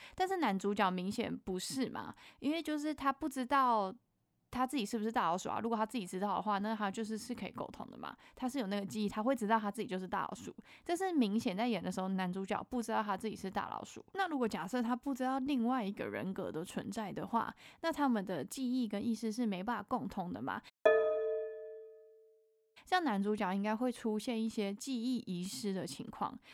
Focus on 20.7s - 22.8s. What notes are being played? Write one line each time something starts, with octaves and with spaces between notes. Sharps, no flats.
A4 D#5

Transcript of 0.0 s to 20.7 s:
但是男主角明显不是嘛，因为就是他不知道。他自己是不是大老鼠啊？如果他自己知道的话，那他就是是可以沟通的嘛。他是有那个记忆，他会知道他自己就是大老鼠。但是明显在演的时候，男主角不知道他自己是大老鼠。那如果假设他不知道另外一个人格的存在的话，那他们的记忆跟意识是没办法共通的嘛？